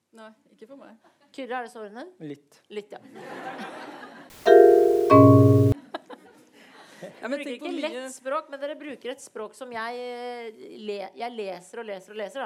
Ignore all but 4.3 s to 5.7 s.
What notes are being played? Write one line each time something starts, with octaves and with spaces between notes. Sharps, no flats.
F4 G4 G#4 A#4 E5 F5
G#2 B2 C#4 G#4 D#5 C#6